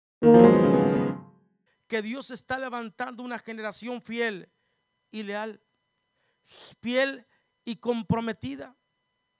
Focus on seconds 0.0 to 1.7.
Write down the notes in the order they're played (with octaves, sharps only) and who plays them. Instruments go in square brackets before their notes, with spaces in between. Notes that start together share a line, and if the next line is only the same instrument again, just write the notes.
[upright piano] D#3 [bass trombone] A#3
[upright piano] F3
F#3
G#3
B3
C#3
B3
B3
B3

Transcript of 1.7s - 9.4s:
que Dios está levantando una generación fiel y leal, fiel y comprometida.